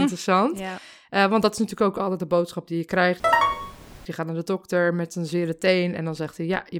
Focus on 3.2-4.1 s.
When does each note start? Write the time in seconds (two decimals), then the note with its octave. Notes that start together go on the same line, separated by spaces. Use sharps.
3.24 E5
3.33 A#5
3.41 C#6